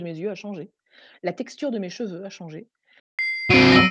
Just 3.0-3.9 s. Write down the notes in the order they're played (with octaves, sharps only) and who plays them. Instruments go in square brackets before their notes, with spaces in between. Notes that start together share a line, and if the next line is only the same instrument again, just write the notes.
[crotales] C7
[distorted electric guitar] F#3 C4 [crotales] D7 D#7
[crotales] E6 A#6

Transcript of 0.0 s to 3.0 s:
mes yeux a changé. La texture de mes cheveux a changé